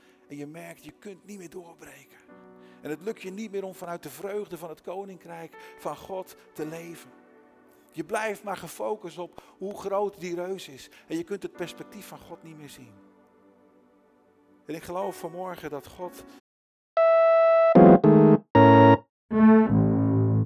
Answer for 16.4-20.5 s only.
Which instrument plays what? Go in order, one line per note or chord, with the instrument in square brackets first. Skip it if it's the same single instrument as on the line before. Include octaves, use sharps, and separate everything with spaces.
[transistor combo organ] E5
E3 F#3 G#3 B3 C4 F4
D#3 G#3 A3
A2 C#4 A#4 A#5
[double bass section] A3
A1